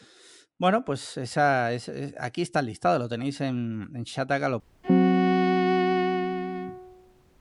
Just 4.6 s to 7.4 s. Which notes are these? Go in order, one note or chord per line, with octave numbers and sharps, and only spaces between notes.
F#3 C4 F#4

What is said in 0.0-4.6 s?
Bueno, pues esa, es- es- aquí está el listado, lo tenéis en, en Shataka, lo